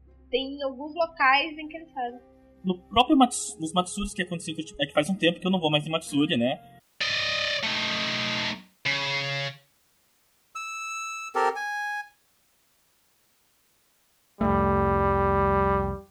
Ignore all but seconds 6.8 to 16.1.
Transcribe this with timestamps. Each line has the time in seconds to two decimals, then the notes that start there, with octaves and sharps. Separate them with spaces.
7.02 D5 D#5
7.63 A3 D#4
8.86 C#3
10.55 E6
11.35 C4 G4 A4 A#4
11.56 G#5
14.41 C2 F2 G3 A3